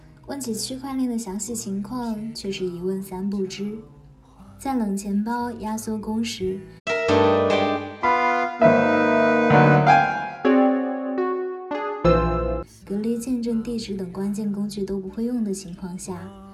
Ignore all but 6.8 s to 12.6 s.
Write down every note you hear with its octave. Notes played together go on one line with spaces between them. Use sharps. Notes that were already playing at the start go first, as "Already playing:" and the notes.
A#4 E5
G2 A3 D4 D#4
G#3 G4 D5 G5
B3 F4 F5 B5
G#1 A#3 D#4 B4 E5
D2 F#3
F5 G5 G#5
C4 F#4 G#4 C#5 D5
F#4
D4 G#4
A#1 E3 F4 C5 E6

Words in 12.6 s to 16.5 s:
隔离见证地址等关键工具都不会用的情况下。